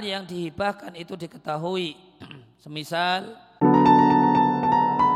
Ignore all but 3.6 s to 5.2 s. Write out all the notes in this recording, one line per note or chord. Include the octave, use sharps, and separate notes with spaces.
D3 F#3 B3 A5
A#5
A5
A#5
A5
A#5
A5
A5
A#5
B5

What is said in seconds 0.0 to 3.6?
yang dihibahkan itu diketahui. Semisal